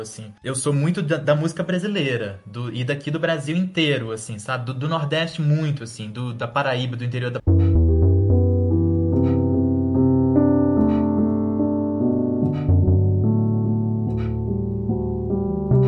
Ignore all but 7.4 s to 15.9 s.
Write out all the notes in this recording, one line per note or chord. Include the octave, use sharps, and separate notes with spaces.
F#2 E3
E2
G4
F#2
G2
F#2 B3
E3
C3
C3
C3
D4
E2 A3
F#2
A3
G2
D4
B2
F#2 D3
G2
F#2
F#3
F#2
G2
A2 A3
A3
D2
G3
D2
G3
E3
D3
C3 G3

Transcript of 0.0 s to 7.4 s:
assim. Eu sou muito da, da música brasileira, do, e daqui do Brasil inteiro, assim, sabe? Do, do Nordeste muito, assim, do, da Paraíba, do interior da